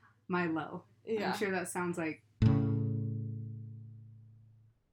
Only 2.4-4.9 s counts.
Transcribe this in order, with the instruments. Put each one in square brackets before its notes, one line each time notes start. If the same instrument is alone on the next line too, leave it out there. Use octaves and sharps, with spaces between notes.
[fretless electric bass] A2 C#3